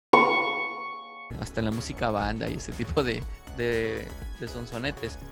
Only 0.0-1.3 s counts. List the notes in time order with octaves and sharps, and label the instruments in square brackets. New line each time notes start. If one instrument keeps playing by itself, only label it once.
[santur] C#6